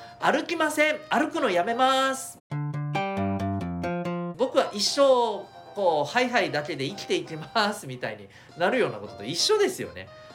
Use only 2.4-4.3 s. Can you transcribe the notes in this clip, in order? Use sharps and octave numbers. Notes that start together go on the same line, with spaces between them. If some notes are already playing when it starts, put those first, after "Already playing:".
D3
D3
G3 G5
G2
G2
F2
F3
F3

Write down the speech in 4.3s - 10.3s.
僕は一生こうハイハイだけで生きていきます。みたいになるようなことと一緒ですよね。